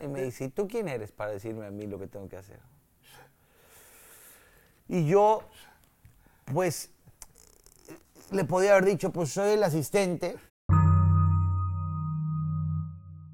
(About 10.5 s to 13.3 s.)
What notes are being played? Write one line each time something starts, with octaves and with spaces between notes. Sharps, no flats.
F#2 D#3 D#6